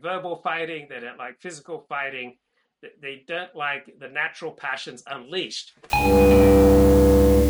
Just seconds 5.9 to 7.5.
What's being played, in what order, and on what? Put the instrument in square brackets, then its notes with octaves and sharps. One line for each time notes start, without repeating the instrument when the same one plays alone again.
[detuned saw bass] C#2 [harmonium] G2 [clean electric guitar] G#5
[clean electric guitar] A2